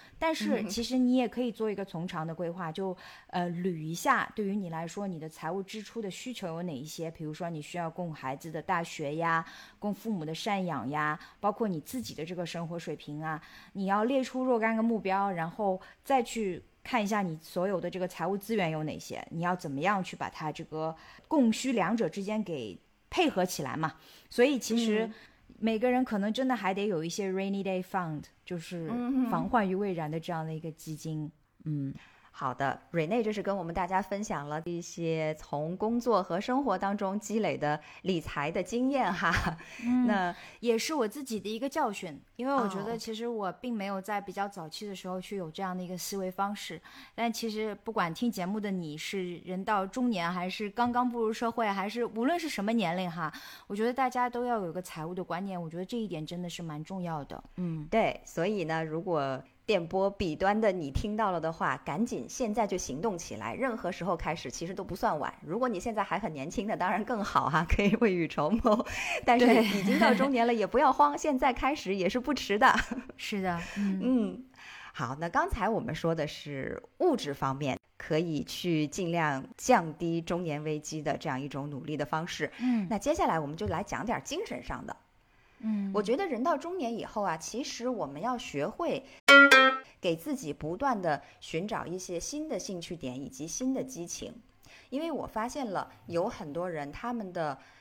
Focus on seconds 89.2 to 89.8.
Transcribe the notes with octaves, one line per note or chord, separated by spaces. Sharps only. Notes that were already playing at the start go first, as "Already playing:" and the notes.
C#4
C4